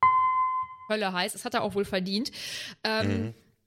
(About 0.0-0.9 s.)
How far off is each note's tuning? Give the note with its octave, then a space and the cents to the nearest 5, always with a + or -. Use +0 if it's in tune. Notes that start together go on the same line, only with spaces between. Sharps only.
C6 -30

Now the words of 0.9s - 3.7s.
Hölle heiß. Das hat er auch wohl verdient. Ähm, mhm.